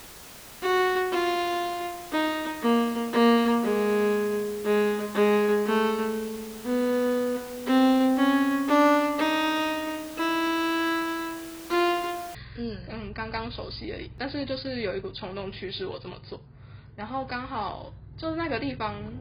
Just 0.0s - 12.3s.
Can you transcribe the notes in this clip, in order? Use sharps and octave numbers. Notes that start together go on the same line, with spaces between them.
F#4
F4
D#4
A#3
A#3
G#3
G#3
G#3
A3
B3
C4
C#4
D4
D#4
E4
F4